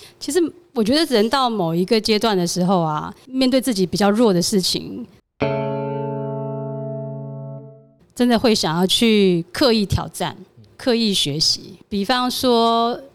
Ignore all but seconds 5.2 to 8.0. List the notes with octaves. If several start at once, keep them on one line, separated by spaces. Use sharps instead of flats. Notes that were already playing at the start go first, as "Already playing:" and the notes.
C#3 A3